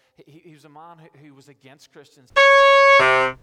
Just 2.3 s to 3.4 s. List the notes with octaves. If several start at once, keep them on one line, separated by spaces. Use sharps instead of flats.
C#5
C3